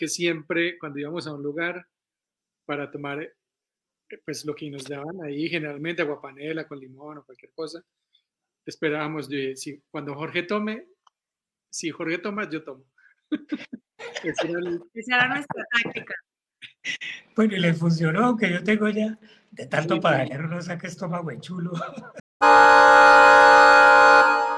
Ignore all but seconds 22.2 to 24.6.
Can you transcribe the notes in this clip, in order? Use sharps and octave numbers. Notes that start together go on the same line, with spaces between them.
D4 A#4 C5 G#5 D#6 F#6